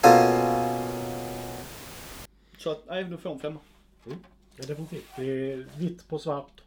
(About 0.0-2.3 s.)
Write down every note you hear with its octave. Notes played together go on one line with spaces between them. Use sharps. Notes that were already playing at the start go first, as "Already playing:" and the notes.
B2 A#3 C#4 F4 A4 G#5